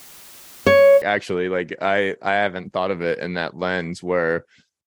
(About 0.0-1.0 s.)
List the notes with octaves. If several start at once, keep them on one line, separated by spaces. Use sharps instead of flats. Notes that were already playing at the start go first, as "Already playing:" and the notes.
C#5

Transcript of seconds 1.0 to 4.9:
Actually, like I I haven't thought of it in that lens where